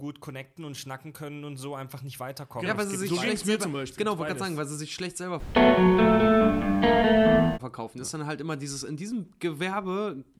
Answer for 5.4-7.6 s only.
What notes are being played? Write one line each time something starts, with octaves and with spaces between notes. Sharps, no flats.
F#3 A3 B3
F#3
A#2 A3
A3
G2
G2
A3 A#3
A3
E2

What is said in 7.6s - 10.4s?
verkaufen. Ist dann halt immer dieses, in diesem Gewerbe